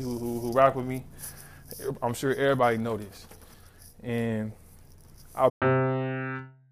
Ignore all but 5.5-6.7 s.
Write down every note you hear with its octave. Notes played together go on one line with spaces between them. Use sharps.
C3